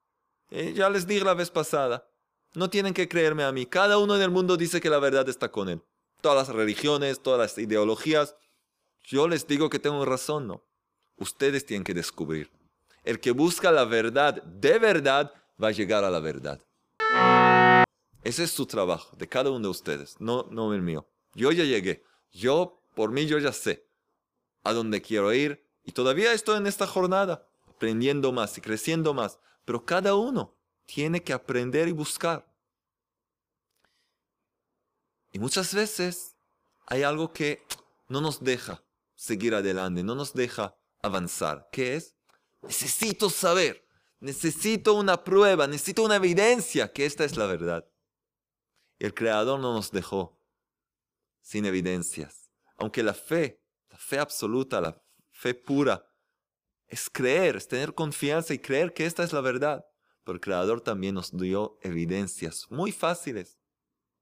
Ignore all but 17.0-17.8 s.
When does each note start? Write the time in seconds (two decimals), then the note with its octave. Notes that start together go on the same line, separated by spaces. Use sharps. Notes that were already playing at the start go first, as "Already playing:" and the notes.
Already playing: A4
17.12 B2 F#3